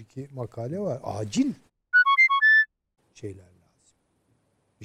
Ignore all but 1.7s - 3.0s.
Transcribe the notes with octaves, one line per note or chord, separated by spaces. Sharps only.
F#6
C#6
C7
C#6
A6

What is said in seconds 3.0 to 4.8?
şeyler. E